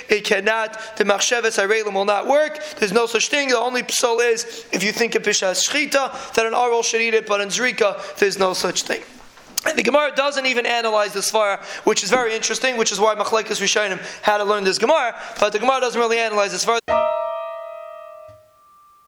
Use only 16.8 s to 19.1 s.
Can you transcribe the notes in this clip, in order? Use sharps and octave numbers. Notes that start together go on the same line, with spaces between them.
D#5 E5 A#5 D6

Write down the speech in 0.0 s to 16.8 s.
It cannot, the Machsheves, Arelim will not work. There's no such thing. The only psal is if you think of Bishas Shchita, that an Arol should eat it, but in Zrika, there's no such thing. And the Gemara doesn't even analyze the Svara, which is very interesting, which is why Machlekes Rishonim had to learn this Gemara, but the Gemara doesn't really analyze the Svara.